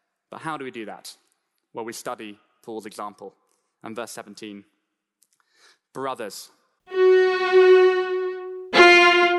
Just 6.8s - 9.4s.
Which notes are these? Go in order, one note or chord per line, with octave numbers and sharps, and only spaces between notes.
F#4
F4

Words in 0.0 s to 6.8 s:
But how do we do that? Well, we study Paul's example. And verse 17 Brothers,